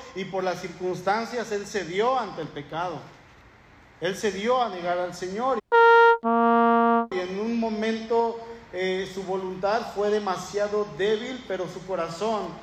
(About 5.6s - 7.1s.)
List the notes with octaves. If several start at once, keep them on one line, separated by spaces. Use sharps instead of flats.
A#4
A#3